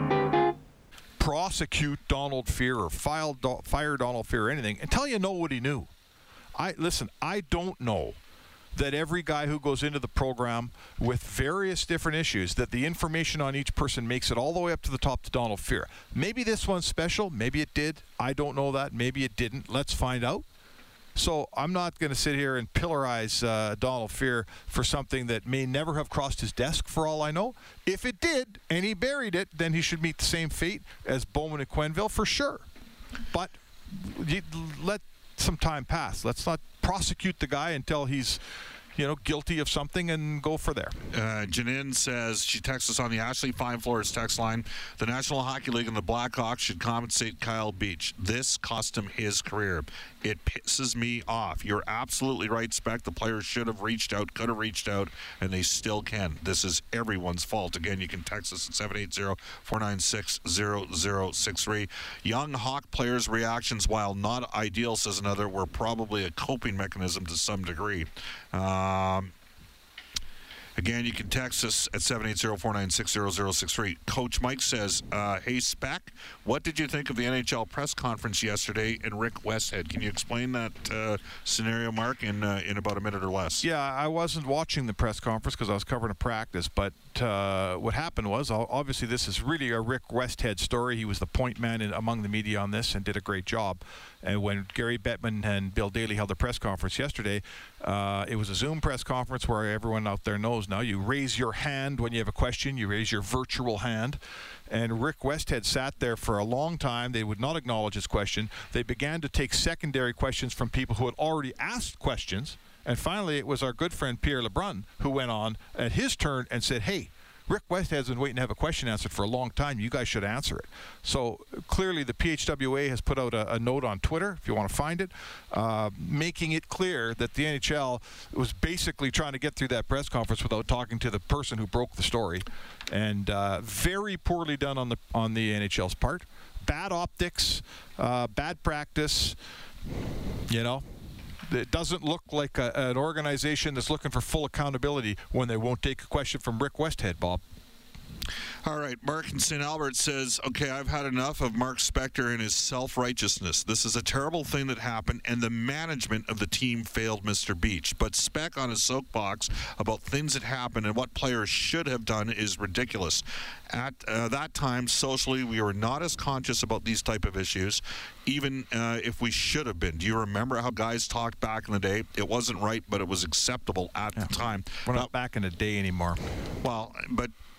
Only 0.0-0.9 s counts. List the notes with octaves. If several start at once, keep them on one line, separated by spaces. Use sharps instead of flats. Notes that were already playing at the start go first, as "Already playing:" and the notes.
Already playing: D#2 D3 G#3 C4
G4 B4
F4 G#4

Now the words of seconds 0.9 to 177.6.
prosecute Donald Fehr or file Do- fire Donald Fehr or anything until you know what he knew. I listen. I don't know that every guy who goes into the program with various different issues that the information on each person makes it all the way up to the top to Donald Fehr. Maybe this one's special. Maybe it did. I don't know that. Maybe it didn't. Let's find out. So I'm not going to sit here and pillarize uh, Donald Fehr for something that may never have crossed his desk, for all I know. If it did and he buried it, then he should meet the same fate as Bowman and Quenneville for sure. But let some time pass. Let's not prosecute the guy until he's, you know, guilty of something and go for there. Uh, Janine says she texts us on the Ashley Fine Floors text line. The National Hockey League and the Blackhawks should compensate Kyle Beach. This cost him his career. It pisses me off. You're absolutely right, Spec. The players should have reached out, could have reached out, and they still can. This is everyone's fault. Again, you can text us at 780 496 0063. Young Hawk players' reactions, while not ideal, says another, were probably a coping mechanism to some degree. Um, Again, you can text us at 780-496-0063. Coach Mike says, uh, hey, Spec, what did you think of the NHL press conference yesterday and Rick Westhead? Can you explain that uh, scenario, Mark, in, uh, in about a minute or less? Yeah, I wasn't watching the press conference because I was covering a practice. But uh, what happened was, obviously, this is really a Rick Westhead story. He was the point man in, among the media on this and did a great job. And when Gary Bettman and Bill Daly held a press conference yesterday, uh, it was a Zoom press conference where everyone out there knows now. You raise your hand when you have a question. You raise your virtual hand. And Rick Westhead sat there for a long time. They would not acknowledge his question. They began to take secondary questions from people who had already asked questions. And finally, it was our good friend Pierre Lebrun who went on at his turn and said, Hey, Rick West has been waiting to have a question answered for a long time. You guys should answer it. So clearly, the PHWA has put out a, a note on Twitter, if you want to find it, uh, making it clear that the NHL was basically trying to get through that press conference without talking to the person who broke the story, and uh, very poorly done on the on the NHL's part. Bad optics, uh, bad practice. You know, it doesn't look like a, an organization that's looking for full accountability when they won't take a question from Rick Westhead, Bob. All right, Mark in St. Albert says, "Okay, I've had enough of Mark Spector and his self-righteousness. This is a terrible thing that happened, and the management of the team failed Mr. Beach. But Speck on his soapbox about things that happened and what players should have done is ridiculous. At uh, that time, socially, we were not as conscious about these type of issues, even uh, if we should have been. Do you remember how guys talked back in the day? It wasn't right, but it was acceptable at the time. We're not Now- back in the day anymore. well, but